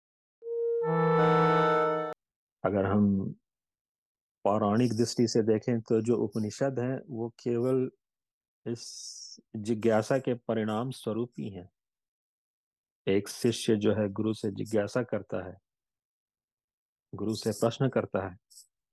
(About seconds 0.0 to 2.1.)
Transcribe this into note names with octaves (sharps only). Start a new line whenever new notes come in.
A#4
E3 A4
D#4 F#5